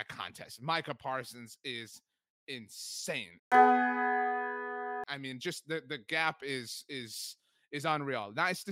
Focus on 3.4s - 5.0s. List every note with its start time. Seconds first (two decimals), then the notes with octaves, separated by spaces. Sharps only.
3.52 B3 G#4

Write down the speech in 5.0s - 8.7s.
I mean, just the the gap is is is unreal. Nice to